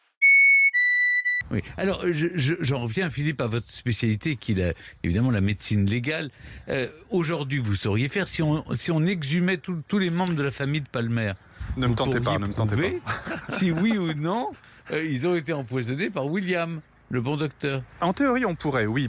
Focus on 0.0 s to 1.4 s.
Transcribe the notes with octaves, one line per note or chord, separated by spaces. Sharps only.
C#7
B6
B6